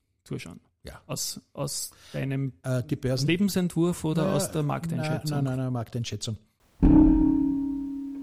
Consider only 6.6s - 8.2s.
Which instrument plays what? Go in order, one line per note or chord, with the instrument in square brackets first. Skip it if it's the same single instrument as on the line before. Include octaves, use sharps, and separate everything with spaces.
[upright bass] C#4 D#4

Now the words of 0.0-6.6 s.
zuschauen? Ja. Aus, aus deinem äh, Lebensentwurf oder na, aus der Markteinschätzung? Nein, nein, nein, Markteinschätzung.